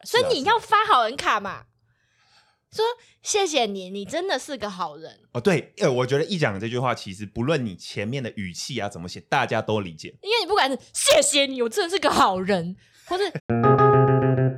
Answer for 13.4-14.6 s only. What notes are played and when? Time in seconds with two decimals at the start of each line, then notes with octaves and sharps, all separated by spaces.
13.50 A#2
13.64 C3 G#4
13.78 C3 G#4
13.93 C3
14.08 C3
14.22 C3
14.37 C3